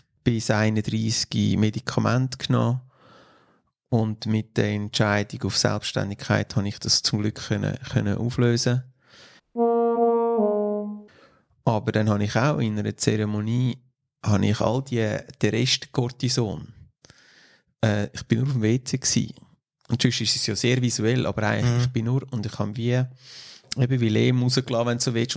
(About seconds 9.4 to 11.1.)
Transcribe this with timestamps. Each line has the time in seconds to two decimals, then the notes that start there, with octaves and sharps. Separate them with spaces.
9.58 A#3
9.98 A#3
10.38 G#3